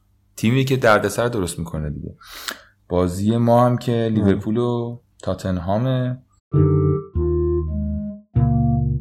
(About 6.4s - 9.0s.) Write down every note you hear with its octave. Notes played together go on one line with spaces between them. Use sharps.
F#2 D3 D#3 G4 A4
D#2 F4
G#3
C#2 A#2 A#3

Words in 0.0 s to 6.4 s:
تیمی که دردسر درست می‌کنه دیگه. بازی ما هم که لیورپول و تاتنهامه